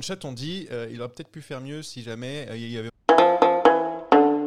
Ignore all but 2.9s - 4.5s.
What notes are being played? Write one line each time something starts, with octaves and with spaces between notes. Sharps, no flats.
E3
F3
F3
E3
D3